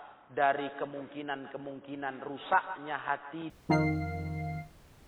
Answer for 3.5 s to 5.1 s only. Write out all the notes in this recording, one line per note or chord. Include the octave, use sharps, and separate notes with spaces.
F2 D#3 F5 C7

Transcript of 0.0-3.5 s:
dari kemungkinan-kemungkinan rusaknya hati